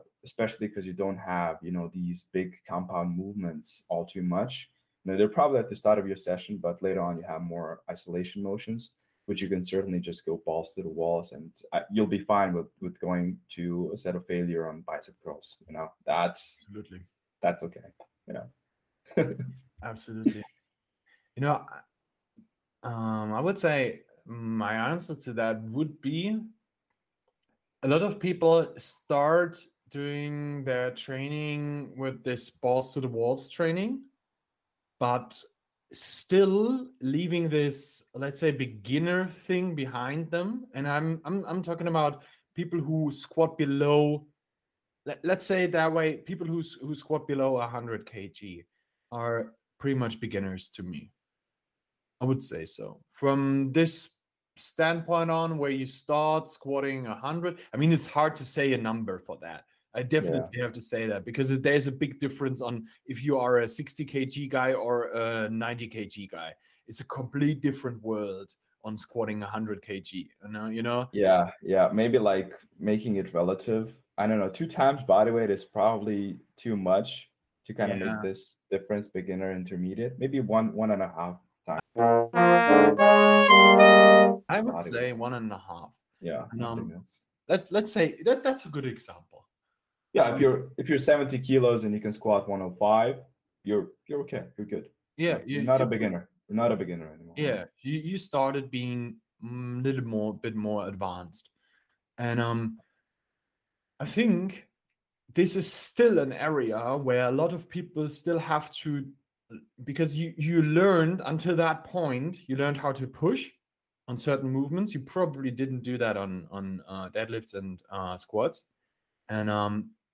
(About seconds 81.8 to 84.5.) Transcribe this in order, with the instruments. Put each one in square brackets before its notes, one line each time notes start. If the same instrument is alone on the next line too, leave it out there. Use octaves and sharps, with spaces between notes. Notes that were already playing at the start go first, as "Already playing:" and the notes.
[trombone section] A#2
[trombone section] F3 [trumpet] A#3
[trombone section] G#2 D3
[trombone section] G#3 [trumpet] C#5
[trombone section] G3 G#3 A#3 [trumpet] C6
[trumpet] D#5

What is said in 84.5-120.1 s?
I would say weight. one and a half. Yeah. Um, let, let's say that that's a good example yeah, if you're if you're 70 kilos and you can squat 105, you're you're okay. You're good. Yeah, you're you, not a beginner. You're not a beginner anymore. Yeah, you, you started being a little more bit more advanced, and um, I think this is still an area where a lot of people still have to because you you learned until that point you learned how to push on certain movements you probably didn't do that on on uh, deadlifts and uh, squats and um